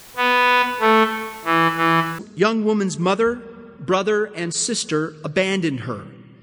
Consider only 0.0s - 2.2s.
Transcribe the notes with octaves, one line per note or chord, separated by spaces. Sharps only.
B3
A3
E3
E3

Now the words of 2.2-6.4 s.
young woman's mother, brother, and sister abandoned her.